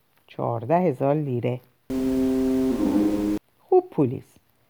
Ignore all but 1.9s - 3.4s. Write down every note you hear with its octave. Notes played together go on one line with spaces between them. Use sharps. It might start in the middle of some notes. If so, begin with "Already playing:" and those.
Already playing: C3
A#2
G#2
G2
G#2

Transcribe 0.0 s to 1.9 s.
چهارده هزار لیره.